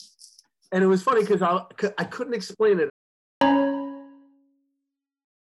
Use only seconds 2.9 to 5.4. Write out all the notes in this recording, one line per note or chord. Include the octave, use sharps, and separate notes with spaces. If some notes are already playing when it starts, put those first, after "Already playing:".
C#4 C#5 A#5 B5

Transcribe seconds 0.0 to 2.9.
And it was funny because I I couldn't explain it.